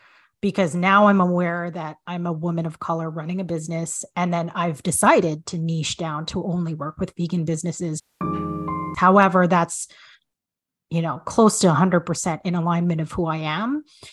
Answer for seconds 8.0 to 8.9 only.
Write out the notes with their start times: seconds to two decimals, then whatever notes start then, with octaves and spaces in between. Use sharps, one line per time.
8.21 F2 D#3 G#3 D6
8.68 C6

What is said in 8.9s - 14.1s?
However, that's you know close to 100% in alignment of who I am